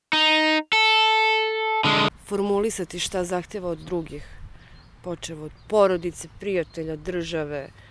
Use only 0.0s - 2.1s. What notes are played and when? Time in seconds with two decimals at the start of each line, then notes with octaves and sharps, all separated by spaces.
0.13 D#4
0.73 A4
1.84 D3 G#3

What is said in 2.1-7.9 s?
formulisati šta zahtjeva od drugih. Počevo od porodice, prijatelja, države,